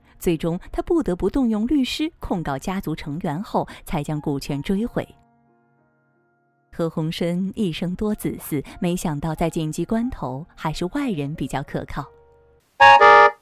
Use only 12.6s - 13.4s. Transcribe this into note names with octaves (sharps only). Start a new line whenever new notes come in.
C#5 G#5 A#5
G#4 A#4 D5